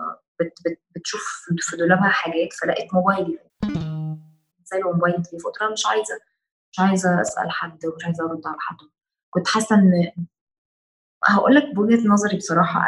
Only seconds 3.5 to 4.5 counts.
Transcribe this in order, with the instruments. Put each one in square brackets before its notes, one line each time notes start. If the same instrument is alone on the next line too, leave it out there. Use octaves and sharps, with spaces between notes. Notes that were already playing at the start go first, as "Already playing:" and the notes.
[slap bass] G#3
D4
E3
D#3